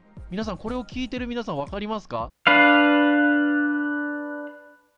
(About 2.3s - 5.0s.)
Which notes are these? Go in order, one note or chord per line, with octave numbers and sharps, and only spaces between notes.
D4 B4 F5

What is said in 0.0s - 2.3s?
皆さんこれを聞いてる皆さん分かりますか？